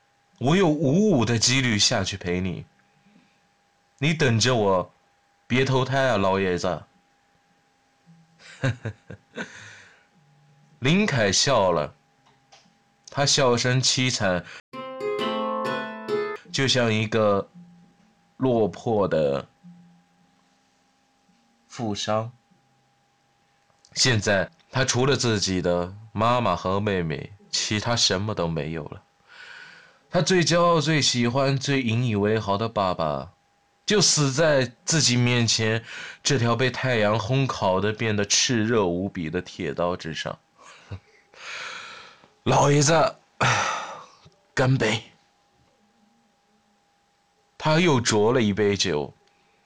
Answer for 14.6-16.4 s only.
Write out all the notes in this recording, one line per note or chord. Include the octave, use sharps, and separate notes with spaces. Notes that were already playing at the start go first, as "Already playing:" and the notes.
C4
G#4
A3 C4 B5
A4 B4 E5
G#4 A4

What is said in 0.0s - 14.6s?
我有五五的几率下去陪你。你等着我，别投胎啊，老爷子。林凯笑了。他笑声凄惨，